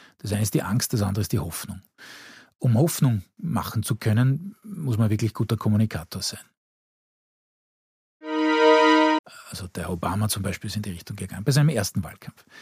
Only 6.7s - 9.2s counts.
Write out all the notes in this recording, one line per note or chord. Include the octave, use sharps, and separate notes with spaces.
D#4 A#4 B5